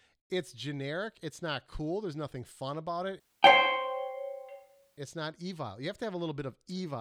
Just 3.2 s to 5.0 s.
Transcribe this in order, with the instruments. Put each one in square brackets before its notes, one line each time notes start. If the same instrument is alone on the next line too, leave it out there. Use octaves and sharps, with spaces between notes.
[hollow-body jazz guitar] C5 C#5 G5